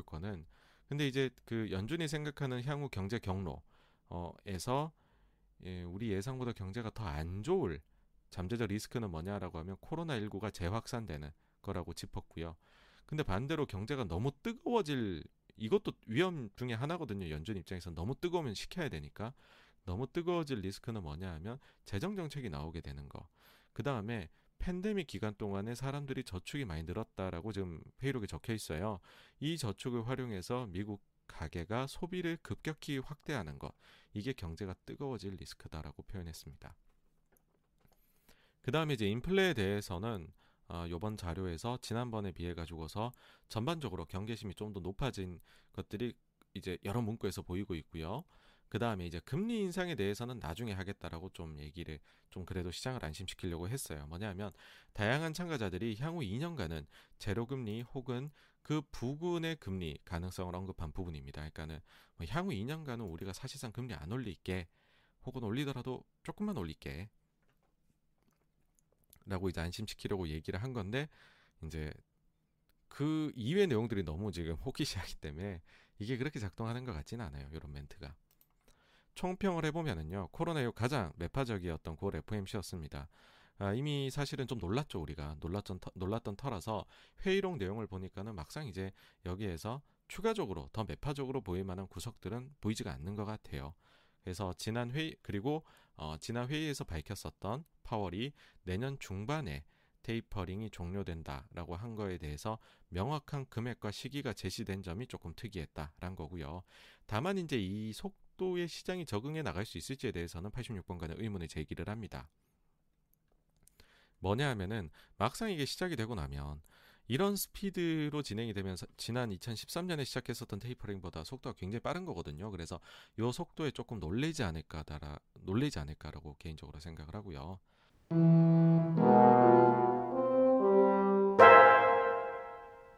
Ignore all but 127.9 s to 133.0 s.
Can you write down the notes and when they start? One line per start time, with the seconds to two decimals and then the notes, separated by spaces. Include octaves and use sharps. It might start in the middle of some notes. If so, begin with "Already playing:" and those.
128.11 E3
128.97 B2 G#3 A#3
129.41 F4
130.12 C4
130.60 G3
131.39 A#4 C5 E5 F5 G#5